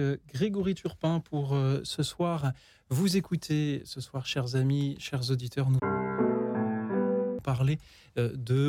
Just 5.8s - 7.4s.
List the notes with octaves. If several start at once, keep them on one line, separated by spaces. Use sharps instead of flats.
C2
B2 A3
A2
G3 B3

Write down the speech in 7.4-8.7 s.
parler de